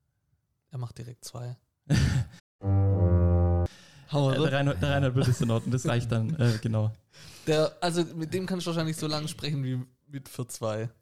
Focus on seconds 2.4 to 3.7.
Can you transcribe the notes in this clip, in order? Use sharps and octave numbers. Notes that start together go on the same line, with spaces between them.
G2
F2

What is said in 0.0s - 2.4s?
Er macht direkt zwei. Äh,